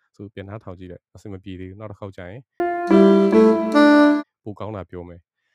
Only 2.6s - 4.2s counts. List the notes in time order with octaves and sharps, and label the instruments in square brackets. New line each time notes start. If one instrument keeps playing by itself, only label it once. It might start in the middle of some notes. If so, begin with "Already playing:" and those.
Already playing: [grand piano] F4
[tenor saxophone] G3 [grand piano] E4
[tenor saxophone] A3 [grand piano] E4
[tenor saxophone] D4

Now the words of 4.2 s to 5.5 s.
ပိုကောင်းတာပြောမယ်